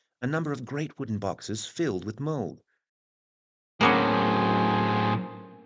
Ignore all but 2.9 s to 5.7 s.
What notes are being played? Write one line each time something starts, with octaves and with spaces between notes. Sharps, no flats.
A2 F#3 A#3 B3 C#4 G#4 C5 G#5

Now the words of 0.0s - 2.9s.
a number of great wooden boxes filled with mould.